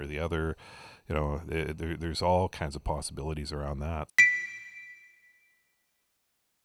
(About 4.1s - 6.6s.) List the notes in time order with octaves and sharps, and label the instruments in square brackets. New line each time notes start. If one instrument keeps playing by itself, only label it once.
[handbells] B6 D7